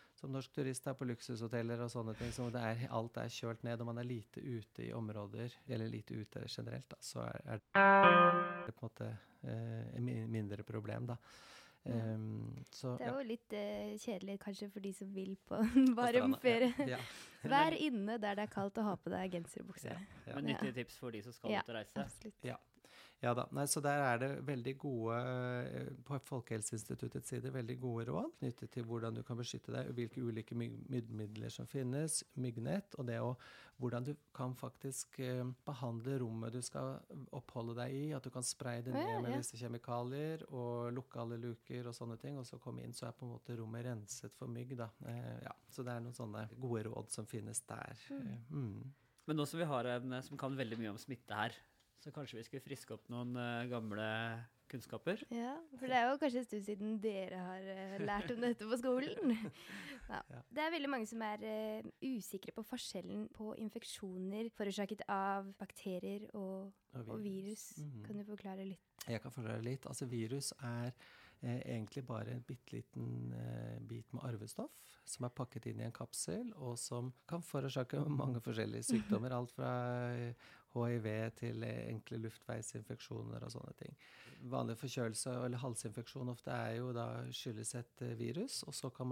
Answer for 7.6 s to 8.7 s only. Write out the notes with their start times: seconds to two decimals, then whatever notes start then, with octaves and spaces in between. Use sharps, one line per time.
7.75 G3
8.03 F3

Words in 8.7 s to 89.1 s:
det på en måte eh, mindre problem, da. Um, så, Det er ja, jo litt uh, kjedelig kanskje for de som vil på varm ferie. Ja, ja. Vær inne der det er kaldt og ha på deg genser og bukse. Ja, ja. Men nyttige tips for de som skal Ja, ut og reise. absolutt. Ja. Ja da. Nei, så der er det veldig gode eh, På Folkehelseinstituttets side veldig gode råd knyttet til hvordan du kan beskytte deg, hvilke ulike myggmidler som finnes, myggnett, og det å hvordan du kan faktisk eh, behandle rommet du skal oppholde deg i. At du kan spraye det ned med disse visse kjemikalier og lukke alle luker og sånne ting, og så komme inn, så er på en måte rommet renset for mygg. da. Eh, ja. Så det er noen sånne gode råd som finnes der. Eh, Mm. Men nå som vi har en som kan veldig mye om smitte her, så kanskje vi skulle friske opp noen uh, gamle kunnskaper? Ja, for det er jo kanskje en stund siden dere har uh, lært om dette på skolen. Ja. Ja. Det er veldig mange som er uh, usikre på forskjellen på infeksjoner forårsaket av bakterier og, Og og virus. Mm. Kan du forklare litt? Jeg kan forklare litt. Altså Virus er eh, egentlig bare en bitte liten eh, bit med arvestoff som er pakket inn i en kapsel, og som kan forårsake mange forskjellige sykdommer. Alt fra hiv til eh, enkle luftveisinfeksjoner og sånne ting. Vanlig forkjølelse eller halsinfeksjon ofte er jo da skyldes et eh, virus, og så kan